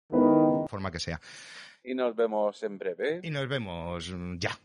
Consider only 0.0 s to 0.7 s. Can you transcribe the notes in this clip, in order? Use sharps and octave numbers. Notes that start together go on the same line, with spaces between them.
D#3 G#3 B3 E4 B4
C#3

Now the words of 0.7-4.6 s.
forma que sea. Y nos vemos en breve. Y nos vemos ya